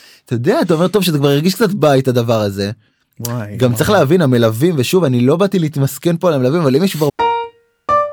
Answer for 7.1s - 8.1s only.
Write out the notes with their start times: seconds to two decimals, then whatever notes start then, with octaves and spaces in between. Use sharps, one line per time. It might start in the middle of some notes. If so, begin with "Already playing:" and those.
7.19 A#4 A#5
7.89 D5 D6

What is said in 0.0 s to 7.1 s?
אתה יודע אתה אומר טוב שזה כבר הרגיש קצת בית הדבר הזה וואי, גם וואי. צריך להבין המלווים ושוב אני לא באתי להתמסכן פה על המלווים אבל אם יש כבר